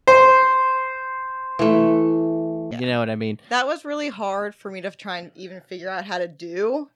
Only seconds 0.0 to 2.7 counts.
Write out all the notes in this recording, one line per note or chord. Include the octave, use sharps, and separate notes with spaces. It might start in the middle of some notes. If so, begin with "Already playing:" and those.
C5
E3 A3